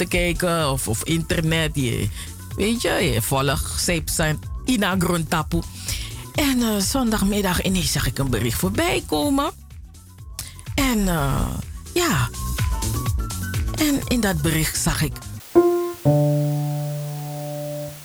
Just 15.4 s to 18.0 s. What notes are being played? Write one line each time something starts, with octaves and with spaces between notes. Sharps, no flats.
F4
D3